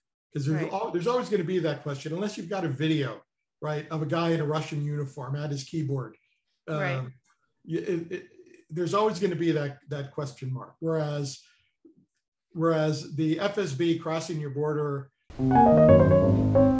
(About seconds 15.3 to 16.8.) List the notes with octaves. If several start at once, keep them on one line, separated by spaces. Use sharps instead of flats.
C3
F#5
A#3 G#5
D#5
D#3
D#5
F#2 C#5
C5
F#2
C#5
G#1
G#1
C4 C#5